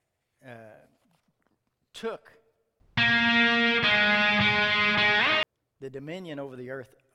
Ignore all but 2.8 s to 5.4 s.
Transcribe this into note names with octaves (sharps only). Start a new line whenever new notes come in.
A#3
G#3
G#3
G#3
D#4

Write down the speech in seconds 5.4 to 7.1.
the dominion over the earth